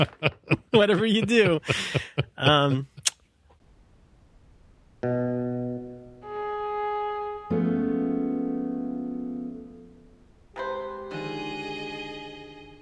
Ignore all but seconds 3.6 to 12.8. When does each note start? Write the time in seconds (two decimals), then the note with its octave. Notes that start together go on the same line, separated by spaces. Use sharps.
5.03 B2
6.25 G#4
7.50 F3 G#3 A3 B3 C#4 F4
10.56 C3 G#3 G4 B4 C5
11.11 D3 D#3 F3 G#4 D#5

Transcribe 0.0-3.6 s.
whatever you do. Um,